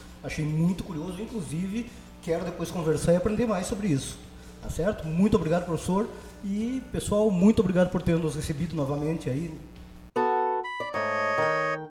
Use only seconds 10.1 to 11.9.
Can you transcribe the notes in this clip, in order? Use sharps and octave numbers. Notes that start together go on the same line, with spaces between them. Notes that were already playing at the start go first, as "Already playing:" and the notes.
B3 F#4 A4
B5
D5
G#2 A3 C#5 D#5
D#3 G5